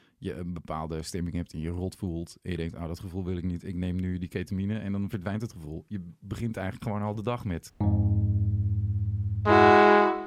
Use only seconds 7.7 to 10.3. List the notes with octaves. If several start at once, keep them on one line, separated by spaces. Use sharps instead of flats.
F2 G#2
G#3 E4 F#4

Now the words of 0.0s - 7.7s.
je een bepaalde stemming hebt en je rot voelt. En je denkt, oh dat gevoel wil ik niet, ik neem nu die ketamine en dan verdwijnt het gevoel. Je begint eigenlijk gewoon al de dag met.